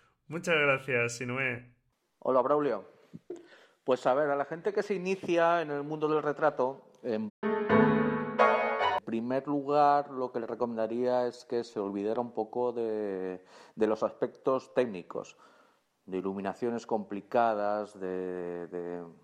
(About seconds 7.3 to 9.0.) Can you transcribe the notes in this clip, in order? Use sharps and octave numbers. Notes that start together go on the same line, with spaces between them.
G#3 A3
D#2 A2 G#3 A3 B3 C#4
A4 B4 C#5 D#5 F5 G#5
D5 F#5 G#5 A#5 B5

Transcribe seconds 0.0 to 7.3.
Muchas gracias, Sinué. Hola, Braulio. Pues a ver, a la gente que se inicia en el mundo del retrato, en